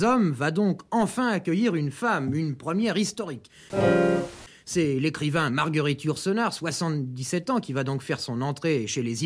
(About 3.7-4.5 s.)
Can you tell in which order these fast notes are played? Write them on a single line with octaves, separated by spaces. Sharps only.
G3 C#3 F3